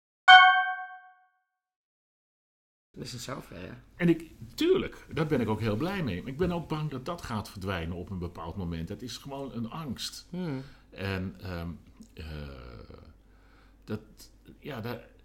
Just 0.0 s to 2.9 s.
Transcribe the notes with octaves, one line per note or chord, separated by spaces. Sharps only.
F#5 C#6 G6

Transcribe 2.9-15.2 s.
Dus in zoverre. En ik, tuurlijk, daar ben ik ook heel blij mee. Maar ik ben ook bang dat dat gaat verdwijnen op een bepaald moment. Het is gewoon een angst. Hmm. En, ehm, eh, dat, ja, daar-